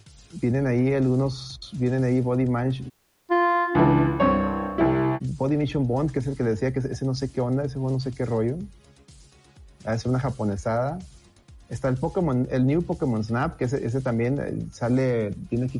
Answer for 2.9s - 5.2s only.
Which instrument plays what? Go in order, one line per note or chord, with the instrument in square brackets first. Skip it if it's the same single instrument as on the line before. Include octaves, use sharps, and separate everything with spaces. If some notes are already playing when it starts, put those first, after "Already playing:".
[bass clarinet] F4
[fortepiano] C#2 E3 [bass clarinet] D4
[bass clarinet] C2 [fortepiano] G2 C4 C#5
[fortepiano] C2 E4 [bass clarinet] C3